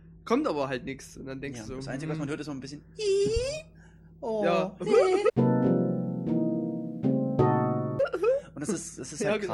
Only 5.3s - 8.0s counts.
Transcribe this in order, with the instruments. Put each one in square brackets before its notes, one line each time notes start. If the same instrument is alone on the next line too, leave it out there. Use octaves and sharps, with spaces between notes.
[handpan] C3 F#3 A#3 D#4 A4 B4
F3 G3 C4
E3 A#3 D#4
C#3 G3 A3 C4
A#2 C#3 D#4 F#4 A4 D#5